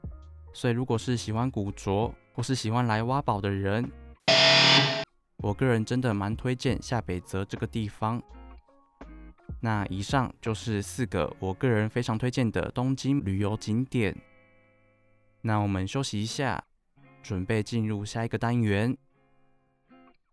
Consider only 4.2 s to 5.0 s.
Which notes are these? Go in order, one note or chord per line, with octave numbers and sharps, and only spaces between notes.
C#3 E5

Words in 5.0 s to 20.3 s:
我个人真的蛮推荐下北泽这个地方。那以上就是四个我个人非常推荐的东京旅游景点。那我们休息一下，准备进入下一个单元。